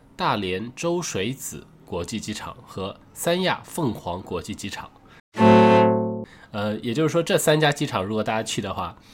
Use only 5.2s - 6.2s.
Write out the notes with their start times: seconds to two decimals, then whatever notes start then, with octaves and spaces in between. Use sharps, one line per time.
5.37 A2 F#3 A3 C4